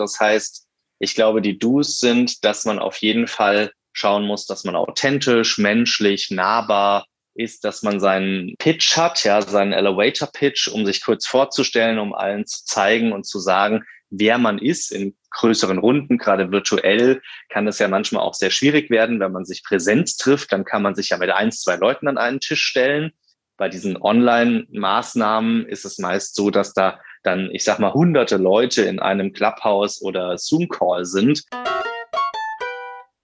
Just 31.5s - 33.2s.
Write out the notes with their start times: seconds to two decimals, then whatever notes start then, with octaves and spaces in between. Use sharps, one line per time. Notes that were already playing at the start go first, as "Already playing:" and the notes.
31.52 B3
31.65 F#4 G4 E5 F5
31.81 A#4 F5
32.13 E5 F5 C#6
32.34 A5
32.61 B4 G5